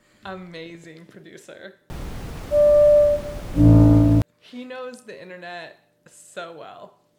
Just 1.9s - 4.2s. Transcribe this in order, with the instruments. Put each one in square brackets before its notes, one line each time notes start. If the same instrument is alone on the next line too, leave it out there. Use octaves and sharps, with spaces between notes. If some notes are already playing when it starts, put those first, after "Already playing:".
[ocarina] D5
[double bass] A1 [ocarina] D4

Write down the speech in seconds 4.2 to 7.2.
He knows the internet so well.